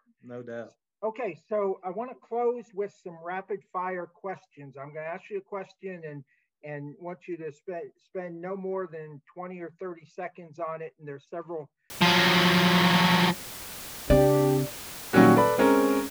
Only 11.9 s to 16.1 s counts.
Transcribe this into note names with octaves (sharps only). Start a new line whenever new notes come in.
F3 F#3
C#3 C4 D4 G4 D5
A#2 D#3 F#3 G3 C#4 F#4
A4 B4 D5 B5
G#3 C4 C#4 A#4